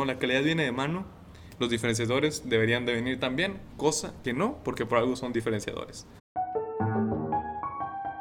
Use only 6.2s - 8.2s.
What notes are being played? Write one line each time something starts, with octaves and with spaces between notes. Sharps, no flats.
F#5
A4
A2
G4
D#2
G#5
C#6
G5
G5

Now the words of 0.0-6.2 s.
La calidad viene de mano. Los diferenciadores deberían de venir también, cosa que no, porque por algo son diferenciadores.